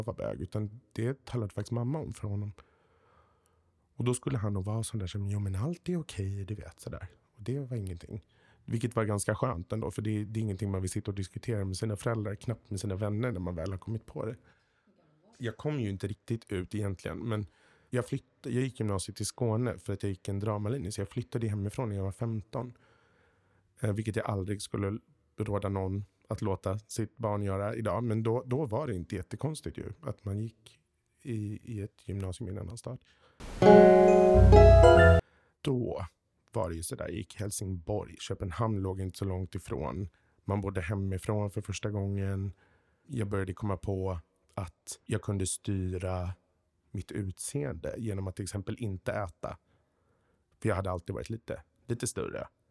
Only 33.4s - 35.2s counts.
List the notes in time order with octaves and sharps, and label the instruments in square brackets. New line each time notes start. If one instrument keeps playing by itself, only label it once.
[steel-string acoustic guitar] F#3 G#3
[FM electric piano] G#4
B1 F#2
[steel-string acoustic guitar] G#4 E5
[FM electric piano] F4 B4 F5
F2 F6 A6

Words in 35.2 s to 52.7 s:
Då var det ju sådär, jag gick Helsingborg, Köpenhamn låg inte så långt ifrån. Man bodde hemifrån för första gången. Jag började komma på att jag kunde styra mitt utseende genom att till exempel inte äta. För jag hade alltid varit lite, lite större.